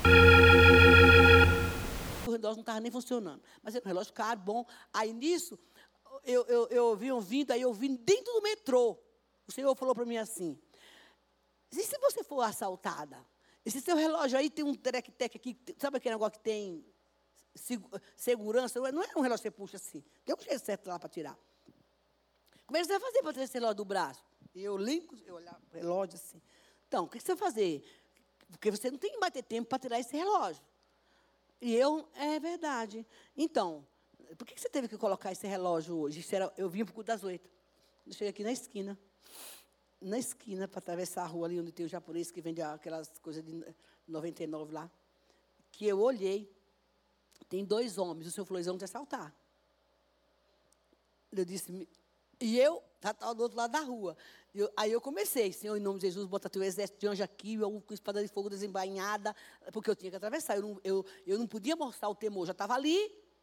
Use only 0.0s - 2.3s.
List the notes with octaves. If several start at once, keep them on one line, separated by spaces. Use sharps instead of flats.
F2 A#4 G#5